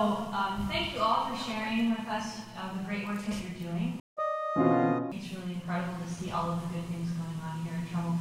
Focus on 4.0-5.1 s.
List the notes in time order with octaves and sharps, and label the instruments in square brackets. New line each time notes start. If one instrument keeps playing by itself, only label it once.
[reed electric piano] D5 [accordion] D#5 D#6
[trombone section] B2 D3 F4 [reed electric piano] E3 C4 F#4 [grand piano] C#4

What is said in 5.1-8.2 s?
It's really incredible to see all of the good things going on here in Trumbull